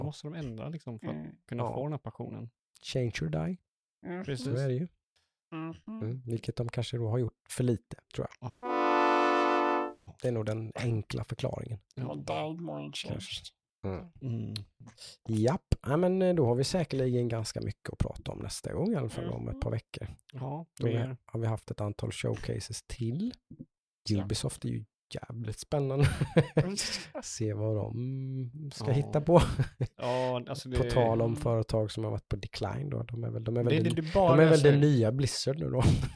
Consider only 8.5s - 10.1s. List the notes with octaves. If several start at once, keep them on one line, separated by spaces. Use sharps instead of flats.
B3 D4 F4 A4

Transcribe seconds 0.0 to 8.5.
måste de ändra liksom för att Mm. kunna Ja. få den här passionen. Change or die, Mm. Precis. så är det ju. Mhm. Mm, vilket de kanske då har gjort för lite, tror jag.